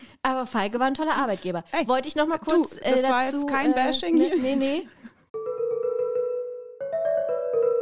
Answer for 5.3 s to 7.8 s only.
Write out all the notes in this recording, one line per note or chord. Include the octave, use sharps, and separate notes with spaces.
A4
B4
A#4
A4
B4
B4
B4
C#5
E5
D5
C#5
B4
A#4
B4